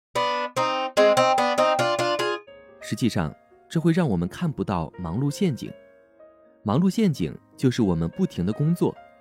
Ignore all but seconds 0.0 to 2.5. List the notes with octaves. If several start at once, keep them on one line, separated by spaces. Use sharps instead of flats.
B3 D4
C4 D#4
G#3 C4
C4 D#4
B3 D4
C4 D#4
D4 F4
D4 F4
F4 G#4